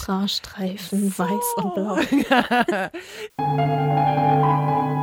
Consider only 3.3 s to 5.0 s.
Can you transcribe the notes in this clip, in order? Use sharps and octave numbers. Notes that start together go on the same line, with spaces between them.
D3 G#5
F5
D3
G5
D4
G#5
G5
D3 G#5
D4 B5
D3 G#5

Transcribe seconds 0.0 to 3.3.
Zebrastreifen, so. weiß und blau. ja,